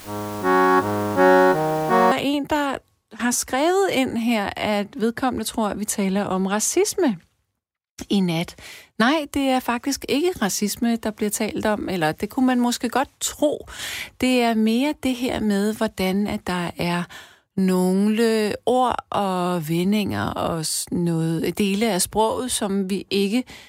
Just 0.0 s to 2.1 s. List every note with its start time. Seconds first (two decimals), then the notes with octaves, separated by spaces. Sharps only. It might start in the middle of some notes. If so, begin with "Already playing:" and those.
0.04 G#2
0.41 F#3 C#4 F#4
0.78 G#2
1.15 F#3 C#4 F#4
1.52 D#3
1.89 F#3 A#3 F#4